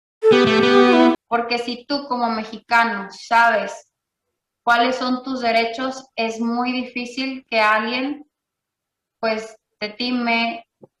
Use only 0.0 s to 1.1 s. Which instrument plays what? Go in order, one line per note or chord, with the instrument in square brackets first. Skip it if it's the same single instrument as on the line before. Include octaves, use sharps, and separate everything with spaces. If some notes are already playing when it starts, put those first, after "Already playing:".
[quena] A4
[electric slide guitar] B3 [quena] G4
[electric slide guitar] A3
B3
[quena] F#4
E4